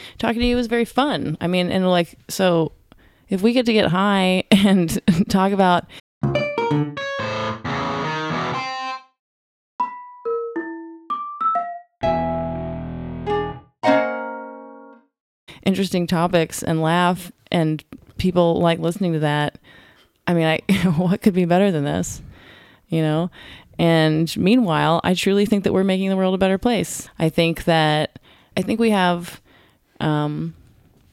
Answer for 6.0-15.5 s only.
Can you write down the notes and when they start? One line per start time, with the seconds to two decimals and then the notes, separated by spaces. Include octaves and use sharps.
6.23 C#2
6.35 D5
6.58 A#4
6.71 D3
6.97 C#5
7.19 A2 C5
7.65 E2 C#3
8.04 D#3
8.30 E2 B2
8.54 G5 C6
9.80 B5
10.25 A#4
10.56 E4
11.10 D6
11.41 E6
11.55 F5
12.03 E1 B2 E4 E5 G#5
13.26 D4 G#4
13.83 A#3 C#4 C5 D#5 F#5 A#5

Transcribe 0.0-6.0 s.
Talking to you is very fun. I mean, and like so if we get to get high and talk about